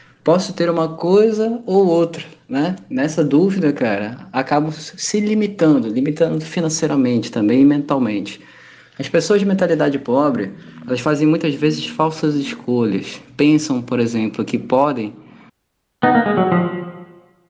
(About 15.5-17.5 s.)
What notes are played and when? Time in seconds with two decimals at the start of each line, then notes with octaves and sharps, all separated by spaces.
16.03 B3 D#4
16.15 A#3
16.26 G#3
16.37 F#3
16.52 F3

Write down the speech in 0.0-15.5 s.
posso ter uma coisa ou outra, né? Nessa dúvida, cara, acabam se limitando, limitando financeiramente também e mentalmente. As pessoas de mentalidade pobre, elas fazem muitas vezes falsas escolhas. Pensam, por exemplo, que podem